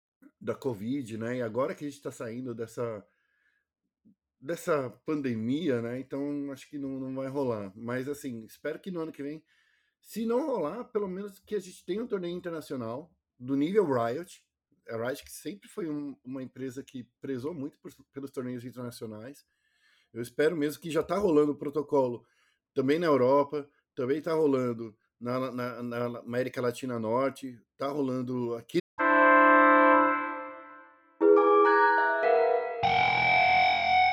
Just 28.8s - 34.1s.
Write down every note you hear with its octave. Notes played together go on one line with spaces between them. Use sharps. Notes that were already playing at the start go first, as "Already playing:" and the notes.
D4 E4 C5
E4 G#4 B4
G#5 D6
A#5 F#6 G#6
E5
A#4 B4 F5 F#5
F#5 G5